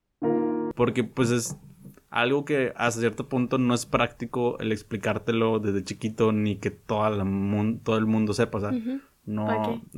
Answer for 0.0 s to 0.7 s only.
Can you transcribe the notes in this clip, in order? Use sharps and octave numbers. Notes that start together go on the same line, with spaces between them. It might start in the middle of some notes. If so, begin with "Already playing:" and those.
D#3 A#3 F4 A#4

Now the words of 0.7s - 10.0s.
Porque pues es algo que hasta cierto punto no es práctico el explicártelo desde chiquito ni que toda la mun- todo el mundo sepa, o sea, ¿Para no, qué?